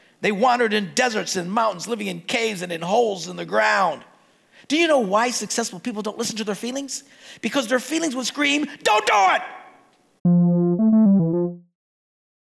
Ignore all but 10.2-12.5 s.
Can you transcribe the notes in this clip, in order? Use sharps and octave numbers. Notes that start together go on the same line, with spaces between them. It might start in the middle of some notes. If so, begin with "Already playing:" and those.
F3
A3
A3
G3
E3
F3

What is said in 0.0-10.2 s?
They wandered in deserts and mountains, living in caves and in holes in the ground. Do you know why successful people don't listen to their feelings? Because their feelings would scream, Don't do it!